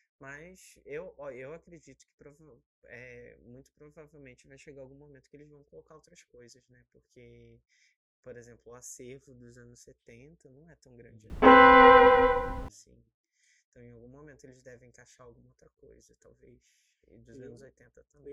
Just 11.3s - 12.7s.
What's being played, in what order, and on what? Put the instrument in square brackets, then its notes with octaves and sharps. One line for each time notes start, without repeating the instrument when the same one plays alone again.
[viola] C4 B4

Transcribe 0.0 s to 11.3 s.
mas eu, ó, eu acredito que prova- é, muito provavelmente vai chegar algum momento que eles vão colocar outras coisas, né? Porque, por exemplo, o acervo dos anos 70 não é tão grande Uhum.